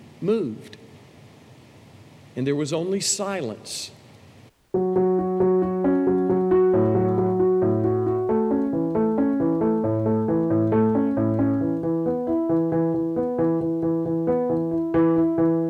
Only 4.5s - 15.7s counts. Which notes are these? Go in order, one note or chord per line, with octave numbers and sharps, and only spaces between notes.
F#3
F#3
F#4
F#3
F#4
C#4
F#3
F#3
F#4
A2
F#3
F#3
F#4
A2
F#4
F#4
A3
C#4
E3
A3
C#4
E3
A3
A2
A3
E3
A2
A3
C#4
A2
C#4
E3
E3
B3
E4
E3
E3
E3
B3
E3
E3
E3
E3
B3
E3
E4
E3
E4
E3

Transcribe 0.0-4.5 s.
moved. And there was only silence